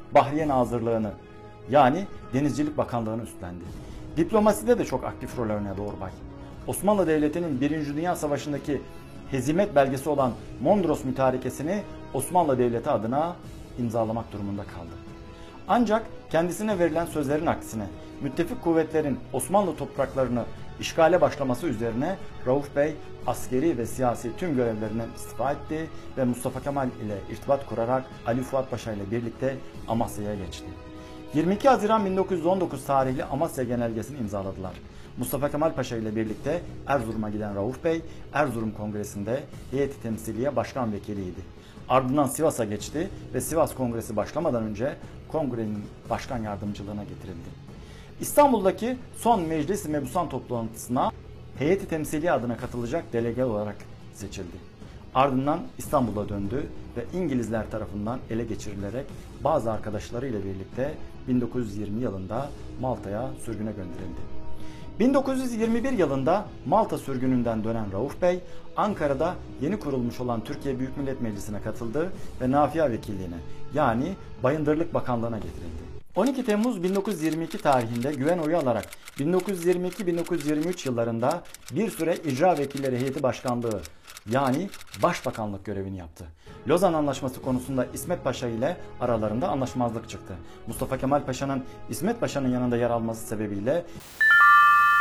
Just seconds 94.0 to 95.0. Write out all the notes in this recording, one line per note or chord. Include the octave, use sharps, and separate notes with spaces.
A6
F6
D6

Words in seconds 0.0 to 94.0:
Bahriye Nazırlığını yani Denizcilik Bakanlığı'nı üstlendi. Diplomaside de çok aktif rol oynadı Orbay. Osmanlı Devleti'nin 1. Dünya Savaşı'ndaki hezimet belgesi olan Mondros mütarekesini Osmanlı Devleti adına imzalamak durumunda kaldı. Ancak kendisine verilen sözlerin aksine müttefik kuvvetlerin Osmanlı topraklarını işgale başlaması üzerine Rauf Bey askeri ve siyasi tüm görevlerinden istifa etti ve Mustafa Kemal ile irtibat kurarak Ali Fuat Paşa ile birlikte Amasya'ya geçti. 22 Haziran 1919 tarihli Amasya Genelgesi'ni imzaladılar. Mustafa Kemal Paşa ile birlikte Erzurum'a giden Rauf Bey, Erzurum Kongresi'nde heyeti temsiliye başkan vekiliydi. Ardından Sivas'a geçti ve Sivas Kongresi başlamadan önce kongrenin başkan yardımcılığına getirildi. İstanbul'daki son meclis mebusan toplantısına heyeti temsili adına katılacak delege olarak seçildi. Ardından İstanbul'a döndü ve İngilizler tarafından ele geçirilerek bazı arkadaşlarıyla birlikte 1920 yılında Malta'ya sürgüne gönderildi. 1921 yılında Malta sürgününden dönen Rauf Bey, Ankara'da yeni kurulmuş olan Türkiye Büyük Millet Meclisi'ne katıldı ve Nafia Vekilliğine yani Bayındırlık Bakanlığı'na getirildi. 12 Temmuz 1922 tarihinde güven oyu alarak 1922-1923 yıllarında bir süre icra vekilleri heyeti başkanlığı yani başbakanlık görevini yaptı. Lozan Anlaşması konusunda İsmet Paşa ile aralarında anlaşmazlık çıktı. Mustafa Kemal Paşa'nın İsmet Paşa'nın yanında yer alması sebebiyle